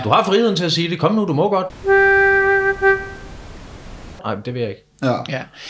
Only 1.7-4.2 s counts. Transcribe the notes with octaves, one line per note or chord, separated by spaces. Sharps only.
G4
G4